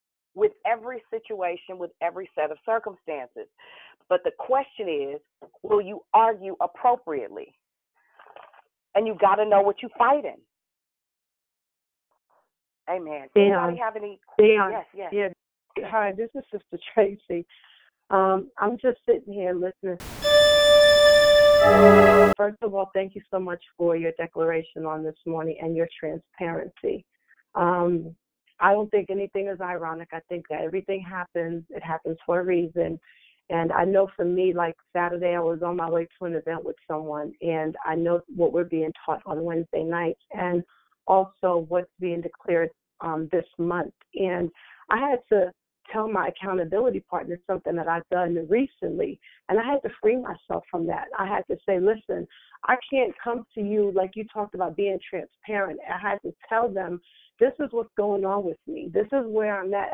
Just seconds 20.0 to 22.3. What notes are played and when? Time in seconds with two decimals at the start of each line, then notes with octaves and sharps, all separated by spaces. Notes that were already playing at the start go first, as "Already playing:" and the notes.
20.23 D5 A6
21.59 G2 G#4 E5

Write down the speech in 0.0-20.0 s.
with every situation, with every set of circumstances. But the question is, will you argue appropriately? And you got to know what you're fighting. Amen. Anybody Dion, have any? Dion, Yes, yes. yeah. Hi, this is Sister Tracy. Um, I'm just sitting here listening.